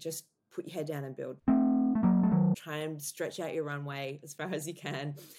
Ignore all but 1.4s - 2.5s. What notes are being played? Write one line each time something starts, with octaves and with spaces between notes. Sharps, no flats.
A3 C4
A3
F#3 A#3
A3
D#3 F#3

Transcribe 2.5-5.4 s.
Try and stretch out your runway as far as you can.